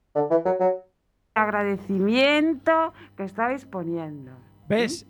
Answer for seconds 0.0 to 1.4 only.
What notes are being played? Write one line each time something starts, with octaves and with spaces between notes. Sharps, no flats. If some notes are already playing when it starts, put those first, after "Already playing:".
D3
E3
F#3
F#3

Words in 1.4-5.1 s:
agradecimiento que estabais poniendo. ¿Ves?